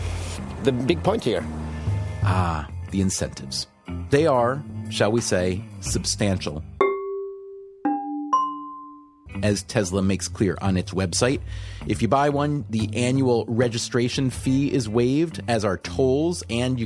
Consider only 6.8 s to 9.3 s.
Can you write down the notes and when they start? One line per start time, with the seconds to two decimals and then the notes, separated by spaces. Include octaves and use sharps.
6.81 G4
7.85 D4
8.33 C6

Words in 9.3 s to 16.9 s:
as Tesla makes clear on its website. If you buy one, the annual registration fee is waived, as are tolls, and you